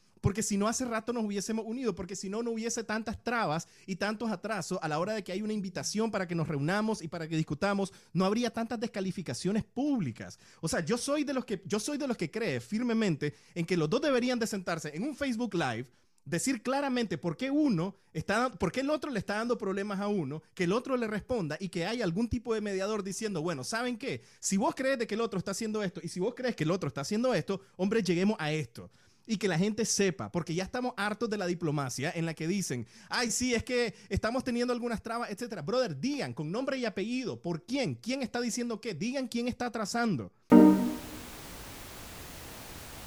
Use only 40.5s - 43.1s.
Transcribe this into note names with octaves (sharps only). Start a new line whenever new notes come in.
G3 B3 D#4 A#4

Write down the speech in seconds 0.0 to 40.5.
Porque si no, hace rato nos hubiésemos unido, porque si no, no hubiese tantas trabas y tantos atrasos a la hora de que hay una invitación para que nos reunamos y para que discutamos, no habría tantas descalificaciones públicas. O sea, yo soy de los que, yo soy de los que cree firmemente en que los dos deberían de sentarse en un Facebook Live decir claramente por qué uno está, por qué el otro le está dando problemas a uno, que el otro le responda y que haya algún tipo de mediador diciendo, bueno, ¿saben qué? Si vos crees de que el otro está haciendo esto y si vos crees que el otro está haciendo esto, hombre, lleguemos a esto y que la gente sepa, porque ya estamos hartos de la diplomacia en la que dicen, ay, sí, es que estamos teniendo algunas trabas, etcétera. Brother, digan con nombre y apellido, ¿por quién? ¿Quién está diciendo qué? Digan quién está atrasando.